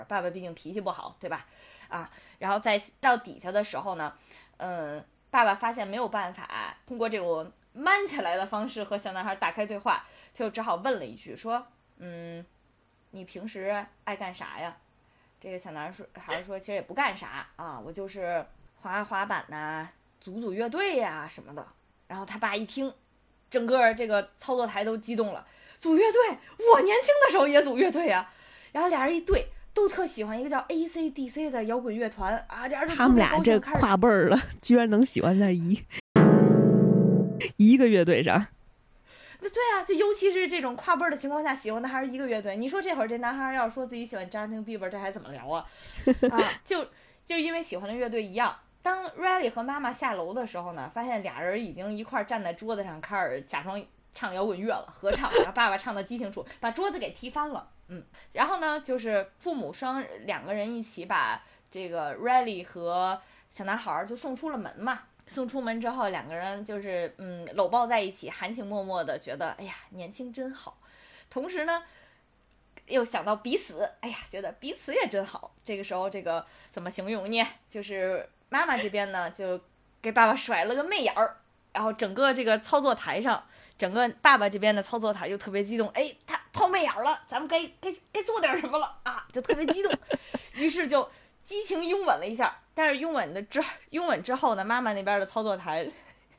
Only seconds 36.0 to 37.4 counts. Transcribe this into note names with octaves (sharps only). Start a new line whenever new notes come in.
C3 D#3 E3 F#3 G#3 A3